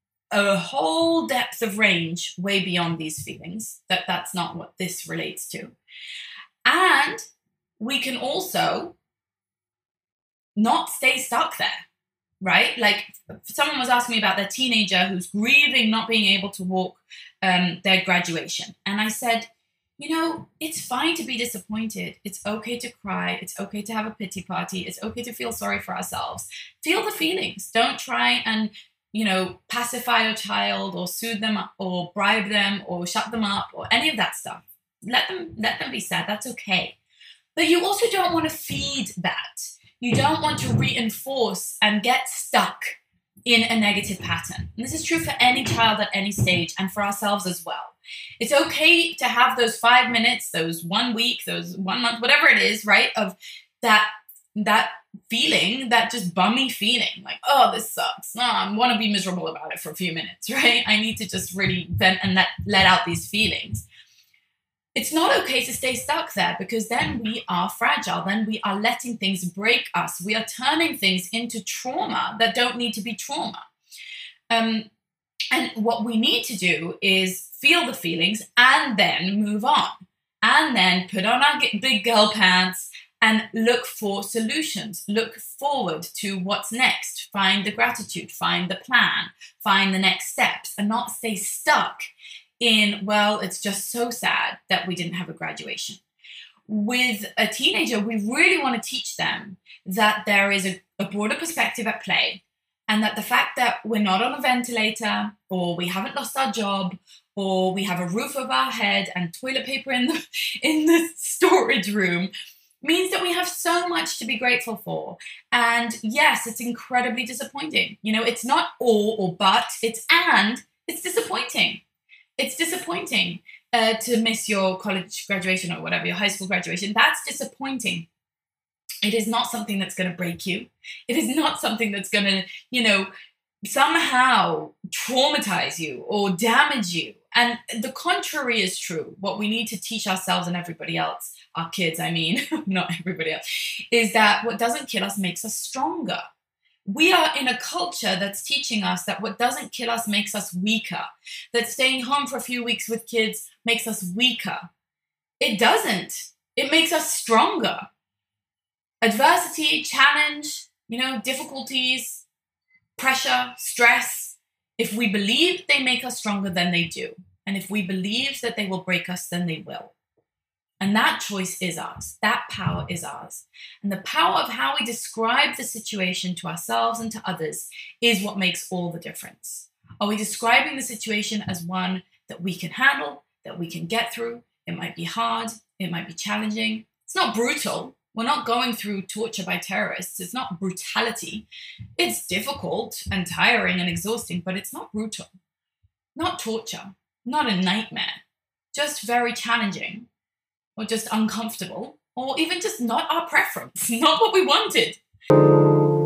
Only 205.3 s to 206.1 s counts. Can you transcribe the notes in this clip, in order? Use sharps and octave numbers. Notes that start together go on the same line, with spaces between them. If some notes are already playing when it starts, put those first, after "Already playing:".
Already playing: D3 F3 G#3 D#4